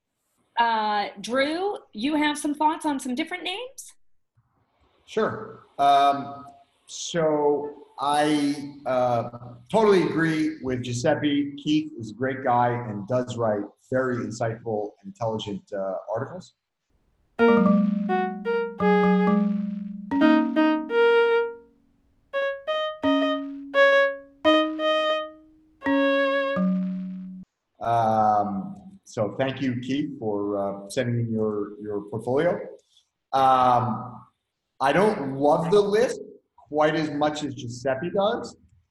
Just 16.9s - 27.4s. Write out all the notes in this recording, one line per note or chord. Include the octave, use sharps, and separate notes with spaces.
A#3 A#4
G#3
F#3
G#3
F#4
A#4
F#3 G#4
F#3
G#3
C#4
A#3 D#4
D#4
A#4
C#5
D#5
C#4 D#5
C#5
D#4 D#5
D#5
C#4 C#5
F#3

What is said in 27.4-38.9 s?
Um, so thank you, Keith, for uh, sending in your your portfolio. Um, I don't love the list quite as much as Giuseppe does,